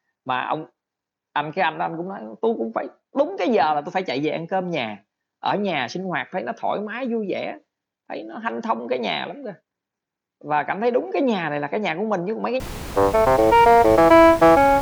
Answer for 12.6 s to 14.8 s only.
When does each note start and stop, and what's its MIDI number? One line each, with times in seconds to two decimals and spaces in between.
12.97 13.07 43
13.14 13.22 57
13.26 13.37 48
13.37 13.50 45
13.52 13.66 70
13.66 13.83 58
13.84 13.93 45
13.98 14.06 52
14.10 14.33 64
14.41 14.53 52
14.56 14.77 61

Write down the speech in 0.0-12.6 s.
Mà ông anh cái anh đó anh cũng nói tôi cũng phải đúng cái giờ là tôi phải chạy về ăn cơm nhà. Ở nhà sinh hoạt thấy nó thoải mái vui vẻ thấy nó hanh thông cái nhà lắm rồi và cảm thấy đúng cái nhà này là cái nhà của mình chứ mấy cái